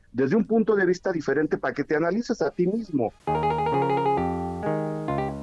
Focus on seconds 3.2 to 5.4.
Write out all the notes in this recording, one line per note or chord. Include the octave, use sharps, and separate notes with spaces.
D#2 G#4
A#4
G#4
A#4
G#4
A#4
C#3 F3 G#4
A#4
G#4
A#4
G#4
F2 G4
D#3 G#3
C#2 F4
G4